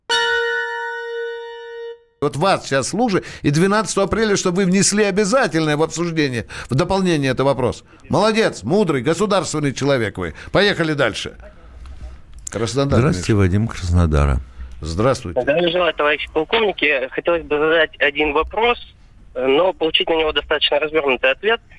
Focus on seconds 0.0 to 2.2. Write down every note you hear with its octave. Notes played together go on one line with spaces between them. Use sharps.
A#4 F#6 A6 A#6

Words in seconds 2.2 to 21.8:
Вот вас сейчас слушать. И 12 апреля, чтобы вы внесли обязательное в обсуждение, в дополнение это вопрос. Молодец, мудрый, государственный человек вы. Поехали дальше. Краснодар. Здравствуйте, Вадим Краснодара. Здравствуйте. Здравия желаю, товарищи полковники. Хотелось бы задать один вопрос, но получить на него достаточно развернутый ответ.